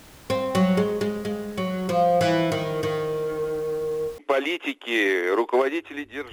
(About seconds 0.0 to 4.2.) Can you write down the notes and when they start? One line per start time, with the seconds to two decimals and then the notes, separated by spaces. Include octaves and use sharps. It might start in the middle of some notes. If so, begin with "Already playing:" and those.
0.30 C4
0.55 F#3
0.77 G#3
1.01 G#3
1.25 G#3
1.58 F#3
1.89 F3
2.21 E3
2.52 D#3
2.83 D#3